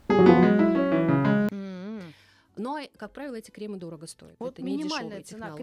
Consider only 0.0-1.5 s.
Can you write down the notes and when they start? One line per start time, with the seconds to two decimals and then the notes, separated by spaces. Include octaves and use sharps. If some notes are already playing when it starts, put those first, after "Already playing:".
0.09 G3 G#4
0.18 F#3
0.26 F3 B3
0.37 F#3
0.43 G#3
0.59 E4
0.75 C#4
0.92 E3
1.08 C#3
1.25 G#3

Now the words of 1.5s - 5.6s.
М-м. Но, как правило, эти кремы дорого стоят. Вот Это минимальная цена технологии.